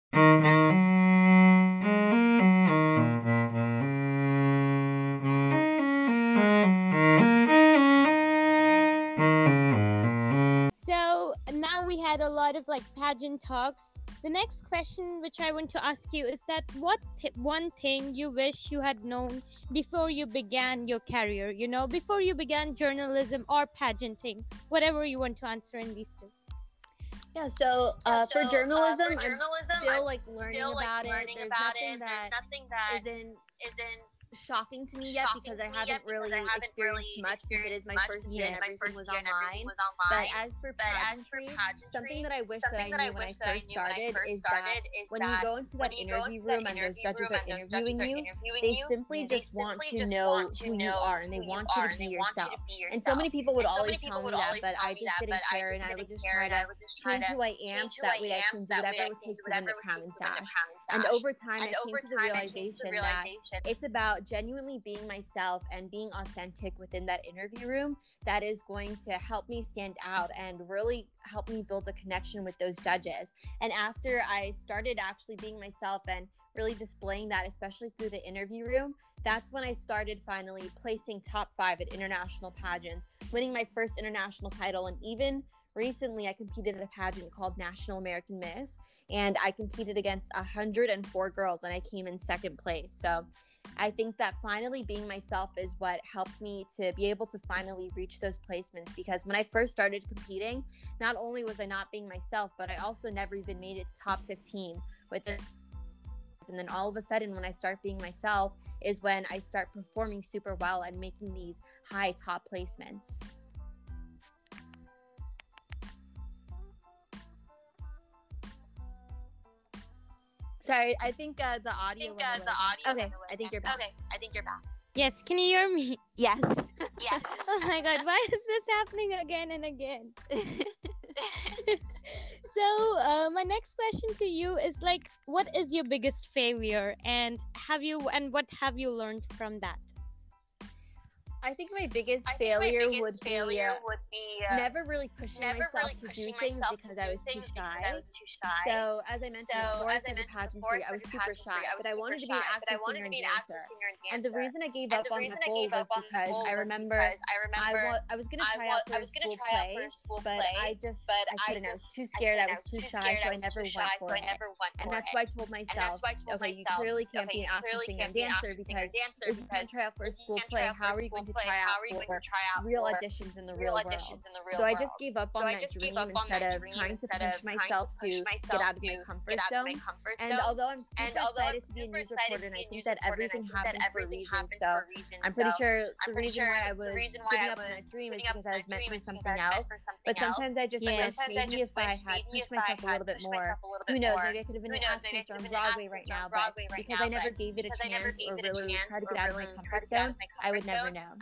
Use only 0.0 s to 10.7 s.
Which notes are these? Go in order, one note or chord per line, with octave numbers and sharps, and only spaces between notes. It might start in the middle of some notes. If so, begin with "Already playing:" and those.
D#3
D#3
F#3
G#3
A#3
F#3
D#3
A#2
A#2
A#2
C#3
C#3
D#4
C#4
A#3
G#3
F#3
D#3
A#3
D#4
C#4
D#4
D#3
C#3
G#2
A#2
C#3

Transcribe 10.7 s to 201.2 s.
So now we had a lot of like pageant talks. The next question, which I want to ask you, is that what th- one thing you wish you had known before you began your career? You know, before you began journalism or pageanting, whatever you want to answer in these two. Yeah, so, uh, so, for journalism, for journalism, I'm still I'm like learning still like about learning it. There's about nothing it. There's nothing that isn't isn't shocking to me yet shocking because I haven't yet really I haven't experienced really much since it is experienced my first year and my everything first was year and everything online. was online. But as for But as for pageantry, something that I wish that I something that I knew when I wish that I first knew when I started first is that started is when you that go into when that you go interview into that room and those interview judges room are and those interviewing judges are you, interviewing they you, simply they just want simply to just know want to who you know are and they who want you are to and be they want you yourself. to be yourself. And so many people would always tell me that, but I just didn't care and I would just care try I to would just try change who I am so that way I can do whatever it would can take do to win the crown and take to win the sash. and over time, And I came to the time, I came to the realization that it's about genuinely being myself and being authentic within that interview room that is going to help me stand out and really help me build a connection with those judges. And after I started actually being myself and really displaying that, especially through the interview room, that's when I started finally placing top five at international pageants, winning my first international title, and even recently I competed at a pageant called National American Miss, and I competed against 104 girls, and I came in second place. So I think that finally being myself is what helped me to be able to finally reach those placements because when I first started competing, not only was I not being myself, but I also never even made it top 15 with it. And then all of a sudden, when I start being myself, is when I start performing super well and making these high top placements. Sorry, I think uh, the I audio. think went uh, away the audio. Okay, went away I think you're back. Okay, I think you're back. Yes, can you hear me? Yes. Yes. Oh my god, why is this happening again and again? So, uh, my next question to you is like, what is your biggest failure, and have you and what have you learned from that? I think my biggest I think my failure biggest would failure be would be uh, uh, never really pushing never myself really to do pushing things myself because to I do was too things shy. because I was too shy. So as I mentioned So, before, as I mentioned pageantry, before, I was super shy, I was but I wanted to be an shy, active but I wanted singer and an dancer. singer and dancer. And the reason I gave up on the I goal was because I remember I I, remember I was gonna try out for I a school play, for a school but I just I I couldn't. I, was too scared. I was too shy, so I I never went for it. And that's why I told myself, I okay, you clearly can't be an clearly singer and dancer because if you can't try out for a school play, try out for how are you going like try how are you going to try out real auditions in the real, auditions world. in the real so world. I just gave up on so that I just dream gave up on instead that dream of trying to push myself to, push myself get, out to get out of my comfort zone. And although I'm super and although excited I'm super to be a news reporter, and I think that everything happens for a reason. So I'm pretty sure the reason why I was giving up on that dream is because I was meant for something else. But sometimes I just wish oh, maybe if I had pushed myself a little bit more, who knows? Maybe I could have been an actress on Broadway right now. Because I never gave it a chance or really tried to get out of my comfort zone, I would never know.